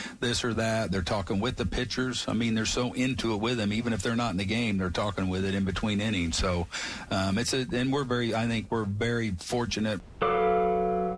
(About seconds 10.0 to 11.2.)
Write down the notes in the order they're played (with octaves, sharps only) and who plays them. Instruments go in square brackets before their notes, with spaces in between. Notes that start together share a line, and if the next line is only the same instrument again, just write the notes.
[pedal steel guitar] F#3 A4 B4 F5 D6